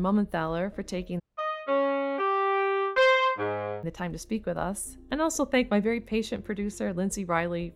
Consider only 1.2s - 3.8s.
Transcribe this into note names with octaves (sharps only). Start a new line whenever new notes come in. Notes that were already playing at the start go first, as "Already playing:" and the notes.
D#5
C#4
G4
C5
G#2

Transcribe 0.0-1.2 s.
Mumenthaler for taking